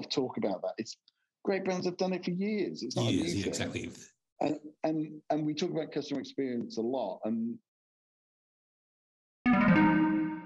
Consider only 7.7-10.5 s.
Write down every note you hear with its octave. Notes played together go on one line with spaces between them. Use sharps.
B3
G3
G#3
F3
D#4